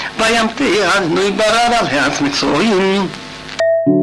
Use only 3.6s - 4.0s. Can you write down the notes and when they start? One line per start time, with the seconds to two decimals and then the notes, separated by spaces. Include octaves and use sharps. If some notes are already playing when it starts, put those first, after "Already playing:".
Already playing: E5
3.86 D3 F#3